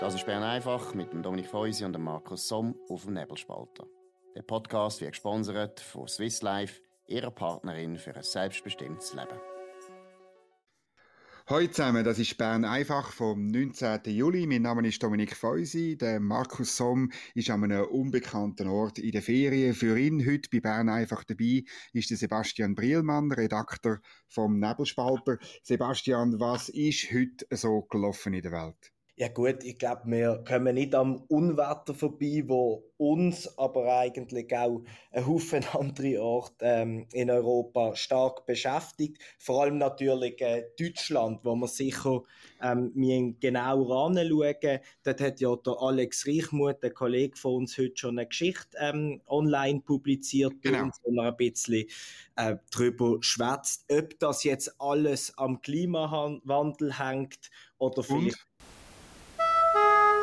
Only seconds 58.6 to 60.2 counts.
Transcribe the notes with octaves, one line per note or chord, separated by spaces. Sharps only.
E5
G#4